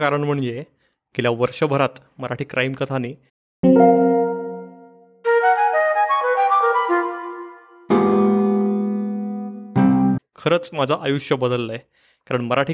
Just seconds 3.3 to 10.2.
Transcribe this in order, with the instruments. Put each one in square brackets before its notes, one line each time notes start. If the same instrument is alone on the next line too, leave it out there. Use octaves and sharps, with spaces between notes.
[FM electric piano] F#3 C4
[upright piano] A#4 F5
[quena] A#4
F#5
G#5
D#5
G#5
C#6
B4
G5
D6
A#4
B5
F4
[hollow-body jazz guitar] G#3 A#3 B3 F4 G4
C3 G3 C4